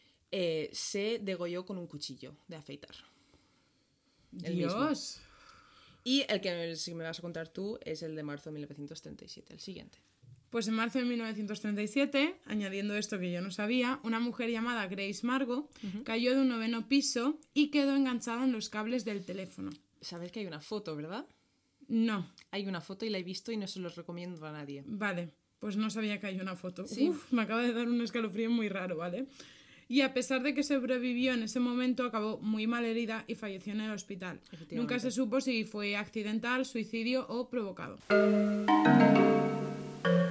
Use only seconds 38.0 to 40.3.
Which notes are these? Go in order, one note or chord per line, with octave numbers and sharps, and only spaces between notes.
G#3 G4 A4 D#5
D4 D#4 F#5 C6
D3 G3 G#3 B3 C#4 E5
D3 A4 D#5 F5
F#4 G4 A4 F5
F3 A#4 C5 C#5